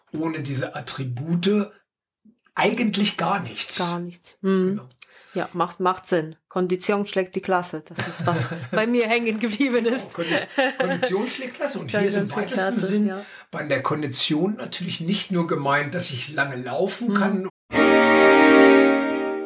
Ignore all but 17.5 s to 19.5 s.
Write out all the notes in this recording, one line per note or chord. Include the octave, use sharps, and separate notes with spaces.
A#3 C#4 D#4 G4 A#4